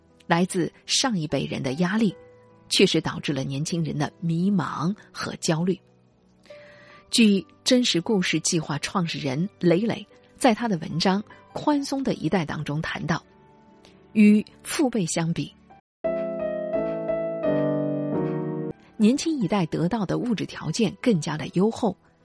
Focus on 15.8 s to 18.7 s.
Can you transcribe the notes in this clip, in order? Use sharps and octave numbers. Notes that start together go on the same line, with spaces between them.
F3 G#3 C4 E5
D#5
E3 A3 C#4 E5
E5
D3 G3 B3 D4 D#5
D#3 F#3 A#3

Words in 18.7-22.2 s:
年轻一代得到的物质条件更加的优厚，